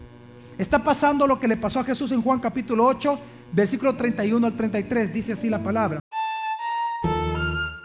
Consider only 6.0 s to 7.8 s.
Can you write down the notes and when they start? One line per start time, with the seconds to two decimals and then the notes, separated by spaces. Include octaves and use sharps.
6.13 A5
6.60 A#5
7.04 D#2 F3 A4
7.37 F6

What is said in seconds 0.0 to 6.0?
Está pasando lo que le pasó a Jesús en Juan capítulo 8, versículo 31 al 33, dice así la palabra.